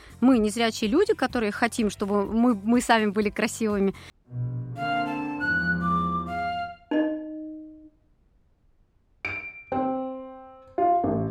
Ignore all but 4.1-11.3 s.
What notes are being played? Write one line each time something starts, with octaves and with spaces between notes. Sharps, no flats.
A#1 B2
D3 A#3 C4 F5
A5
E2 G#2 F3 F#6
D6
F5
D#4 D#5
D7
C4
F4
A1